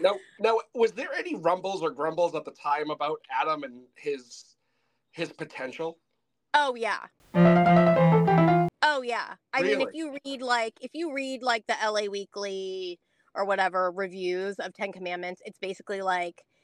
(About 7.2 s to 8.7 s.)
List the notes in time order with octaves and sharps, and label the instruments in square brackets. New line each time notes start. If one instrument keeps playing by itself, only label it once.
[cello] F3 [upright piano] D5
[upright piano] E5
F5
[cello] F3 [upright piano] F5
[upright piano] E5
E5
[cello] E3 [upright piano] C5
[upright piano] A4
[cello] E3 [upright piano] G4
[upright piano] E4
F4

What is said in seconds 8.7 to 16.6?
Oh yeah. I mean if you read like if you read like the LA Weekly or whatever reviews of 10 Commandments, it's basically like